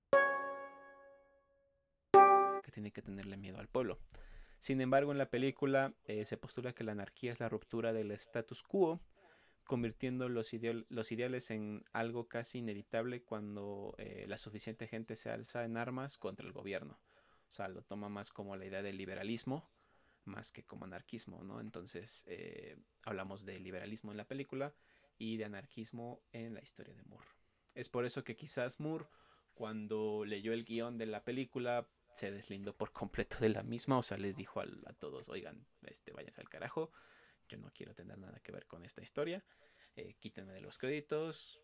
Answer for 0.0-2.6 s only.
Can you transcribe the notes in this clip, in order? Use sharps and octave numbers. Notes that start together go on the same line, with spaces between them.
C#5
G4